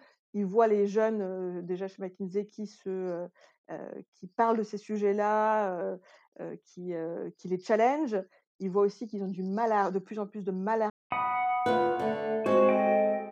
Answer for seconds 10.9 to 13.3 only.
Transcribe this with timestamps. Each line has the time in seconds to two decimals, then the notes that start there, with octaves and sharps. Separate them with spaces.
11.12 F#5 B5 D#6
11.66 D2 F4 B4
11.99 D3 A3
12.46 G#3 C4 F#4 C5
12.69 A4 D#5 G5